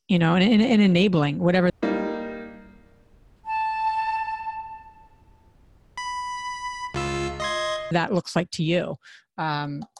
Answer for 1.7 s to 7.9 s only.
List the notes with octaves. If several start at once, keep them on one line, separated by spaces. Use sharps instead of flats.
G3 A#3 D#4
A5
B5
C#2 F4 E6
D#5 C6 G#6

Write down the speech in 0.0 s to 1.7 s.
you know and, and, and enabling whatever